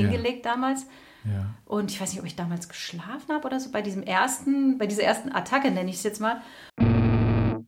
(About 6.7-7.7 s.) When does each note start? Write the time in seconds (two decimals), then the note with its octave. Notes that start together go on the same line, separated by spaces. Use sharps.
6.80 F1 A2 A#3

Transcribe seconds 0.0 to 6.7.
hingelegt damals. Ja. Und ich weiß nicht, ob ich damals geschlafen habe oder so, bei diesem ersten, bei dieser ersten Attacke nenne ich es jetzt mal.